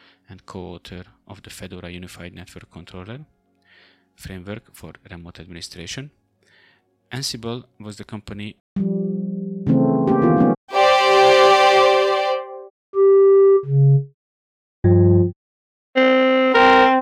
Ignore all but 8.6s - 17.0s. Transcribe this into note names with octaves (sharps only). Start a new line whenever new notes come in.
F3 G3
C#3 E3 A3 C4
A#3 C#4 G4
D#3 E3 B3 F4
F#3 A3 B3 C#4
G4 C5 D5
G4
C#3
G2 F3
C4
C4 A#4